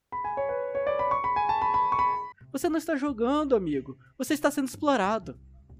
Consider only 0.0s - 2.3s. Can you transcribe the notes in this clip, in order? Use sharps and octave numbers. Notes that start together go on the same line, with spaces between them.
B5
G#5
C#5
B4
C#5
D5
B5
C#6
B5
G#5
A5
B5
B5
C#6
B5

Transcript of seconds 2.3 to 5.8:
Você não está jogando, amigo. Você está sendo explorado.